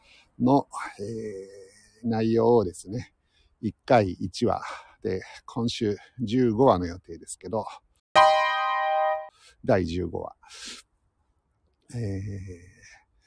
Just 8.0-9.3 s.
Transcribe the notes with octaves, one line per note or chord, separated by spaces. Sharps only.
D#5 G5 B5 C6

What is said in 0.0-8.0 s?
の、えー、内容をですね、1回1話 で、今週15話の予定ですけど、